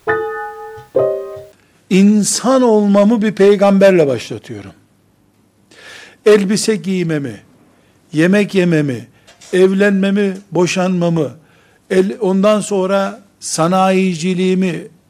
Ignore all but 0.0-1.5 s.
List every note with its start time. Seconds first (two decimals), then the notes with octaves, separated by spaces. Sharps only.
0.07 A4 G#5 D#6 F#6 A6
0.95 G4 C5 C#5 D#5